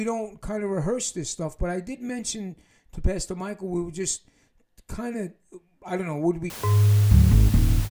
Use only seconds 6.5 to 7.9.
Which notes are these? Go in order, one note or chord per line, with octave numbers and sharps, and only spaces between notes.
G#2
D2 F#3
G#1
D#1